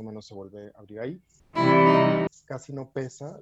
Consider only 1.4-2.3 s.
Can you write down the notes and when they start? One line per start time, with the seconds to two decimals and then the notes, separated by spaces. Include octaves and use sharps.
1.55 C3 E3 G3 E4
1.86 D#4